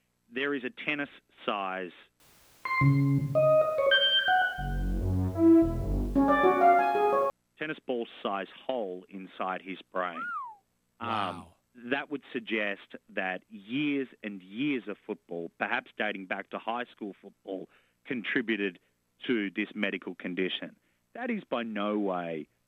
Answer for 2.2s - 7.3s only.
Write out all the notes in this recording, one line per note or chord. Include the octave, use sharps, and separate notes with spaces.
C6
C#3
D#5
C#5
G6
F#5
F#1
F#2
E4
E1
G1
C#4
D5
F#4
F5
G#5
G#4
C#5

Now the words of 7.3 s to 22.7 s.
tennis ball size hole inside his brain. Wow. Um, that would suggest that years and years of football, perhaps dating back to high school football, contributed to this medical condition. That is by no way